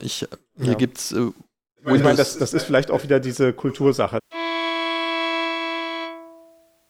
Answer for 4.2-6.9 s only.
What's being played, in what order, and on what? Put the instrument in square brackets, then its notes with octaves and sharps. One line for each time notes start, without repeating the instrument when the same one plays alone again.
[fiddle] E4 C#6